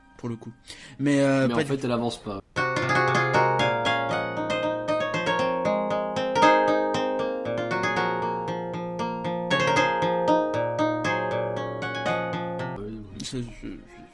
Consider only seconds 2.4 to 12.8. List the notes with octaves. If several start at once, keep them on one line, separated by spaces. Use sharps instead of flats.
C3 F#4
F4
C3
G#4
F#4
C3
F4 G#4
G#3 F#4 A#4
A#2 F5 G#5
C#4 F5 G#5
F3 D#5 F#5
D#4
C5 D#5
D#4
D#4 D#5
C#5
F3 C5
A#4 C#5
C4
G#3
G#3
C4
A#4
D#4 G#4 C5
D#4
C4
A#3
A#2
F4
F#3 F#4
G#4
F3 F#4 A#4
A#3
F3
F3
A#3
F3
C#3 C#5
C5
A#4
F3 G#4 C5
F3
D#4
A#2
D#4
F#3 G#4 C5
A#2
C#4
C#4 F#5
G#5
F3 D#5 F#5
F3
C3